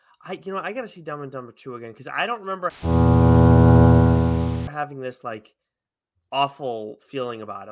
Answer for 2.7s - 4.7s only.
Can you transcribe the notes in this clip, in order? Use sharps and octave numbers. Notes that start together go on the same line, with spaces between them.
E2 A#2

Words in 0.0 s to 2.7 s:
I you know I gotta see Dumb and Dumber two again because I don't remember